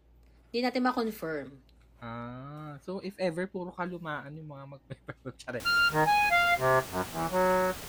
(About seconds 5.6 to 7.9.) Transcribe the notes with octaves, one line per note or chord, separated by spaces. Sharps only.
F6
D#3
G#5
F5
C3
F#2
E2
F#3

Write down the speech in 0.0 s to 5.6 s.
hindi natin ma-confirm. Ah, so if ever puro kalumaan yung mga.